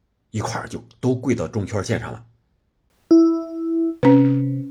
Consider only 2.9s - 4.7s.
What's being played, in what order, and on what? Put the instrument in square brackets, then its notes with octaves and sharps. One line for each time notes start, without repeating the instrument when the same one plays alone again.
[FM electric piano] E4
[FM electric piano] C3 [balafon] C#4 B4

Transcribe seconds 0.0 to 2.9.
一块就都跪到中圈线上了，